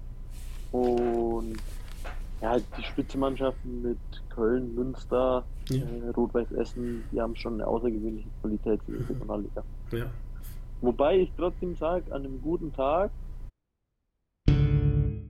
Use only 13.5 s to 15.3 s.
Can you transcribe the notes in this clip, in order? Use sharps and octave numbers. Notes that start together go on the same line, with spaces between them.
G#1 C#2 D3